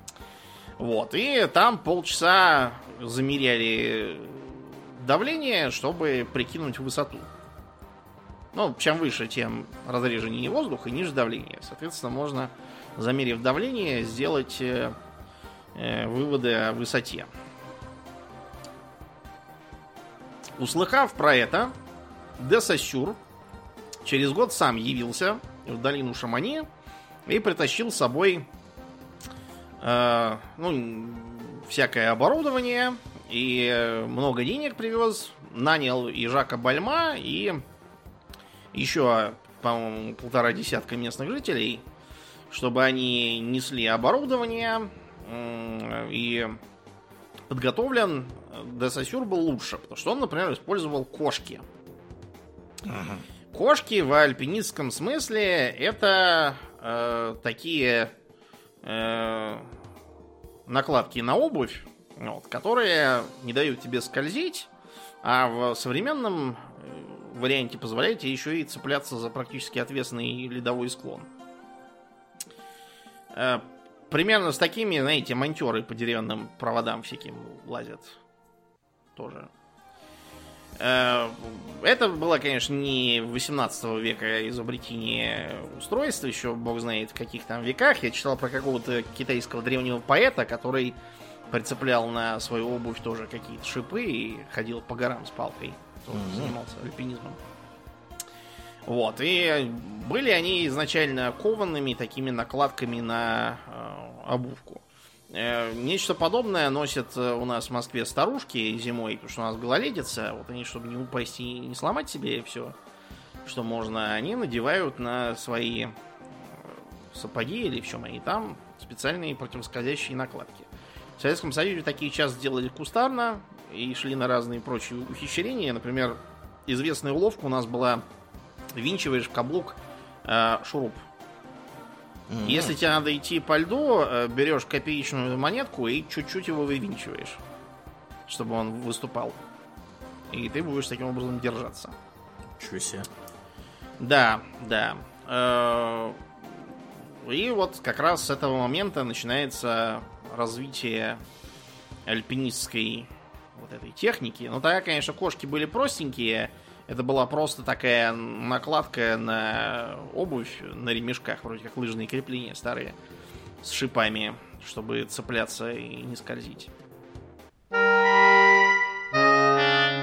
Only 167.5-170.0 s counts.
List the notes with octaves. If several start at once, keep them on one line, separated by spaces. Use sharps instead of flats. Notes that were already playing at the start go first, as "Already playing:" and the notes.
G3 G4 A#4
B5
C#3 D#5
D4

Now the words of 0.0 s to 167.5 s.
Вот, и там полчаса замеряли давление, чтобы прикинуть высоту. Ну, чем выше, тем разреженнее воздух и ниже давление. Соответственно, можно, замерив давление, сделать э, э, выводы о высоте. Услыхав про это, де Сассюр через год сам явился в долину Шамани и притащил с собой э, ну, всякое оборудование и много денег привез. Нанял и Жака Бальма, и еще, по-моему, полтора десятка местных жителей, чтобы они несли оборудование и подготовлен Десасюр был лучше, потому что он, например, использовал кошки. Кошки в альпинистском смысле это э, такие э, накладки на обувь, вот, которые не дают тебе скользить, а в современном э, варианте позволяет тебе еще и цепляться за практически отвесный ледовой склон. Э, примерно с такими, знаете, монтеры по деревянным проводам всяким лазят. Тоже. Э, Это было, конечно, не 18 века изобретение устройства, еще бог знает в каких там веках. Я читал про какого-то китайского древнего поэта, который прицеплял на свою обувь тоже какие-то шипы и ходил по горам с палкой. Тоже Мгм. занимался альпинизмом. Вот, и были они изначально коваными такими накладками на э, обувку. Э, Нечто подобное носят э, у нас в Москве старушки зимой, потому что у нас гололедица. Вот они, чтобы не упасть и не сломать себе все, что можно, они надевают на свои э, сапоги или в чем они там специальные противоскользящие накладки. В Советском Союзе такие часто делали кустарно и шли на разные прочие ухищрения. Например, известная уловка у нас была винчиваешь в каблук э, шуруп. Мгм. Если тебе надо идти по льду, э, берешь копеечную монетку и чуть-чуть его вывинчиваешь, чтобы он выступал. И ты будешь таким образом держаться. Чё себе. Да, да. Э, И вот как раз с этого момента начинается развитие альпинистской вот этой техники. Но тогда, конечно, кошки были простенькие. Это была просто такая накладка на обувь на ремешках, вроде как лыжные крепления старые, с шипами, чтобы цепляться и не скользить.